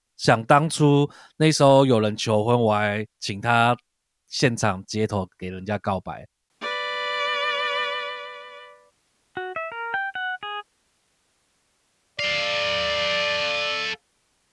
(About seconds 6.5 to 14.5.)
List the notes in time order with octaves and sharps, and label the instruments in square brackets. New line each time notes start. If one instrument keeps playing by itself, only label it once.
[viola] B4 D5
[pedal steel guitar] F#4
E5
A#4
G5
F#5
G#4
[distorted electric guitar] A4 F5 [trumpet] D5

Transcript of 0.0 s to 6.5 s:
想当初那时候有人求婚，我还请他现场街头给人家告白，